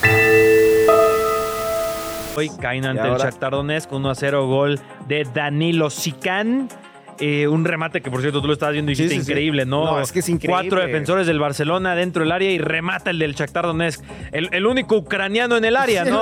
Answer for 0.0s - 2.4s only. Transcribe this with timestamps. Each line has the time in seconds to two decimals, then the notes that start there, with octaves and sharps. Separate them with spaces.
0.03 A2 A6 B6 E7
0.88 E5 D#6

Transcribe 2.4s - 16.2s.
hoy caen ante el Shakhtar Donetsk 1 a 0 gol de Danilo Sican. Eh, un remate que por cierto tú lo estabas viendo y dijiste sí, sí. increíble, ¿no? No, es que es increíble. Cuatro defensores del Barcelona dentro del área y remata el del Shakhtar Donetsk. El, el único ucraniano en el área, El ¿no?